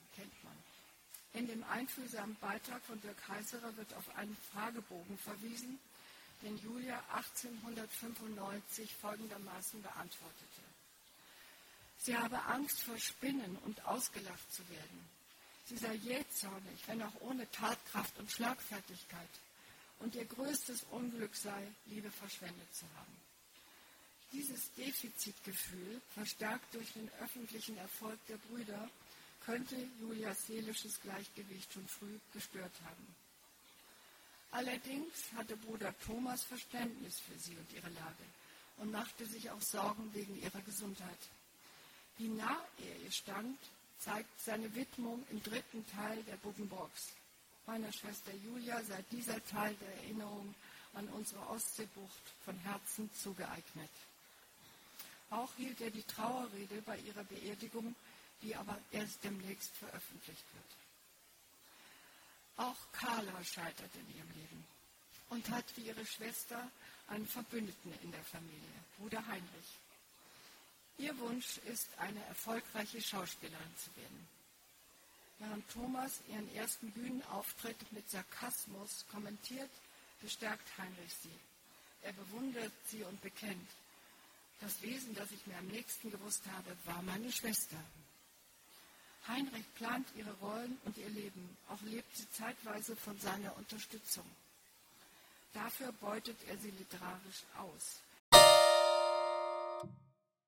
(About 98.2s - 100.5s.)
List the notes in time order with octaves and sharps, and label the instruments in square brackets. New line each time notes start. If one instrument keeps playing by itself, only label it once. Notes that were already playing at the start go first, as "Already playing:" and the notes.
[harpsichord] F4 D5 D#5 F5 A#5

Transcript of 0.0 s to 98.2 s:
kennt man. In dem einfühlsamen Beitrag von Dirk Heißerer wird auf einen Fragebogen verwiesen, den Julia 1895 folgendermaßen beantwortete. Sie habe Angst vor Spinnen und ausgelacht zu werden. Sie sei jähzornig, wenn auch ohne Tatkraft und Schlagfertigkeit. Und ihr größtes Unglück sei, Liebe verschwendet zu haben. Dieses Defizitgefühl, verstärkt durch den öffentlichen Erfolg der Brüder, könnte Julias seelisches Gleichgewicht schon früh gestört haben. Allerdings hatte Bruder Thomas Verständnis für sie und ihre Lage und machte sich auch Sorgen wegen ihrer Gesundheit. Wie nah er ihr stand, zeigt seine Widmung im dritten Teil der Buddenbox. Meiner Schwester Julia sei dieser Teil der Erinnerung an unsere Ostseebucht von Herzen zugeeignet. Auch hielt er die Trauerrede bei ihrer Beerdigung, die aber erst demnächst veröffentlicht wird. Auch Carla scheitert in ihrem Leben und hat wie ihre Schwester einen Verbündeten in der Familie, Bruder Heinrich. Ihr Wunsch ist, eine erfolgreiche Schauspielerin zu werden. Während Thomas ihren ersten Bühnenauftritt mit Sarkasmus kommentiert, bestärkt Heinrich sie. Er bewundert sie und bekennt, das Wesen, das ich mir am nächsten gewusst habe, war meine Schwester. Heinrich plant ihre Rollen und ihr Leben, auch lebt sie zeitweise von seiner Unterstützung. Dafür beutet er sie literarisch aus